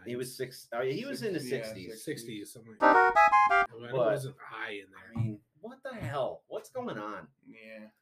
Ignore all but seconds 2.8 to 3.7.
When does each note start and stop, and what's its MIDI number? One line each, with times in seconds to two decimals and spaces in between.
2.81 2.92 60
2.81 2.92 62
2.81 2.92 63
2.81 2.92 67
2.93 3.09 66
2.93 3.09 70
3.16 3.27 76
3.16 3.27 80
3.16 3.27 87
3.32 3.46 80
3.32 3.46 84
3.50 3.62 67
3.50 3.62 77
3.50 3.62 79